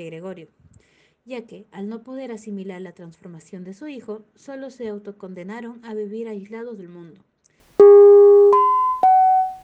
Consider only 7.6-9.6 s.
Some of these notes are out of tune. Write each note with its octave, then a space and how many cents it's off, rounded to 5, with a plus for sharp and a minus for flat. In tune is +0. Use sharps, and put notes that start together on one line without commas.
G#4 -40
C6 -45
F#5 +25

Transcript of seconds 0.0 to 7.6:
Gregorio, ya que, al no poder asimilar la transformación de su hijo, solo se autocondenaron a vivir aislados del mundo.